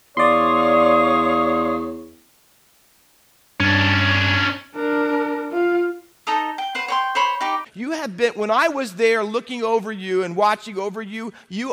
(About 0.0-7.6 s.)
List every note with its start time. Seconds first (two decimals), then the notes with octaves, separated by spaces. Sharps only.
0.17 E2 C#5 D5 F5 C6 C#6 D#6
3.60 G2 C#4 D4
4.75 D4 A#4
5.51 F4 F5
6.27 D#4 A4 A#5 D#6
6.58 G5
6.75 B4 C5 F#5
6.88 C#5 G5 C6
7.15 C5 C#5 B5 C6
7.41 D#4 G4 D6